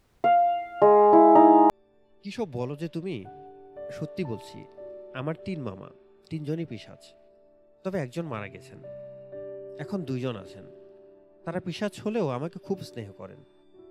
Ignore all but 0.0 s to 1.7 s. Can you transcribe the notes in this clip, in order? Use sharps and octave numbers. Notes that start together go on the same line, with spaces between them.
F5
G#3
E4
D#4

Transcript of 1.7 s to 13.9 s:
কী সব বলো যে তুমি? সত্যি বলছি, আমার তিন মামা, তিনজনই পিসাচ। তবে একজন মারা গেছেন। এখন দুইজন আছেন। তারা পিসাচ হলেও আমাকে খুব স্নেহ করেন।